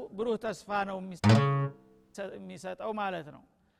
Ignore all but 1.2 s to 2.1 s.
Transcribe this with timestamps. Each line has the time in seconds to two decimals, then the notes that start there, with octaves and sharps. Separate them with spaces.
1.24 G#2
1.29 A2
1.35 C#3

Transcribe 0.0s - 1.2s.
ብሩህ ተስፋ ነው